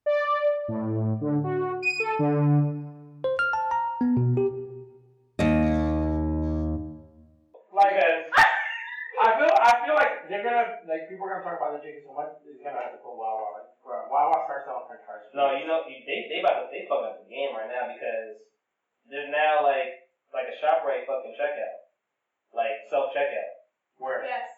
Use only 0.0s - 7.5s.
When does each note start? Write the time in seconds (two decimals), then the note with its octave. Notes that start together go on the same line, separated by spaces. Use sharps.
0.06 D5
0.68 A2
1.21 D3
1.44 F#4
1.83 D#7
2.00 A4
2.19 D3
3.24 C5
3.39 F6
3.53 A5
3.71 A#5
4.01 B3
4.17 B2
4.37 G4
5.39 D#2 D#5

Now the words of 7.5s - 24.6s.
Like, because I feel, I feel like they're gonna, like, people are gonna talk about the chicken so much. It's gonna have to put Wawa. Like, bro, Wawa starts selling French fries. no, you know you, they they about to they fucking up the game right now because there's now like like a Shoprite fucking checkout, like self checkout Where? Yes.